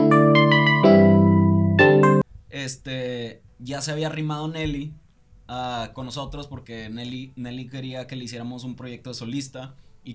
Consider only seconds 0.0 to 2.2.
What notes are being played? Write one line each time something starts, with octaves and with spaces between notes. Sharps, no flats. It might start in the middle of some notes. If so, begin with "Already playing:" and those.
Already playing: D3 A3 E4
D5
C6
B5
B5
G2 E3 G3 C4 E4
D3 G3 C4 A5
C5